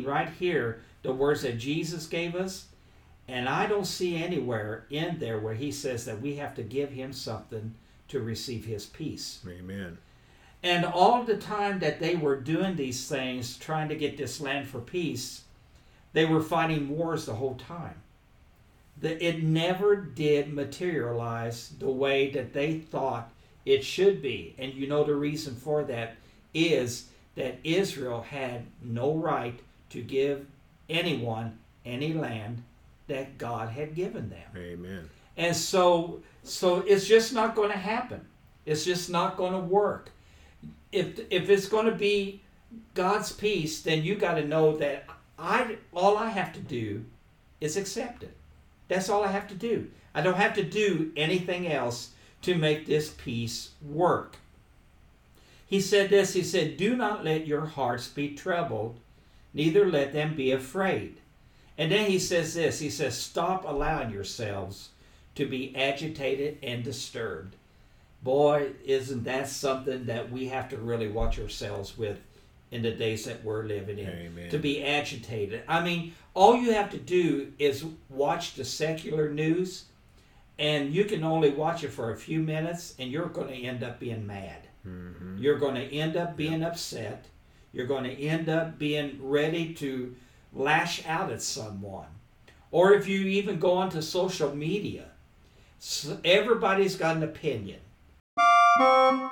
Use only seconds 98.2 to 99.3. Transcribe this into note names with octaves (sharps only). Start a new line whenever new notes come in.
F5 D6
C4 C#6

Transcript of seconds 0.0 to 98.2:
right here the words that Jesus gave us, and I don't see anywhere in there where he says that we have to give him something to receive his peace. Amen. And all the time that they were doing these things, trying to get this land for peace, they were fighting wars the whole time. The, it never did materialize the way that they thought it should be. And you know the reason for that is that Israel had no right to give anyone any land that God had given them. Amen. And so so it's just not going to happen. It's just not going to work. If if it's going to be God's peace, then you got to know that I all I have to do is accept it. That's all I have to do. I don't have to do anything else to make this peace work. He said this, he said, "Do not let your hearts be troubled, neither let them be afraid." And then he says this, he says, "Stop allowing yourselves to be agitated and disturbed. Boy, isn't that something that we have to really watch ourselves with in the days that we're living in? Amen. To be agitated. I mean, all you have to do is watch the secular news, and you can only watch it for a few minutes, and you're going to end up being mad. hmm You're going to end up being upset. You're going to end up being ready to lash out at someone. Or if you even go onto social media, everybody's got an opinion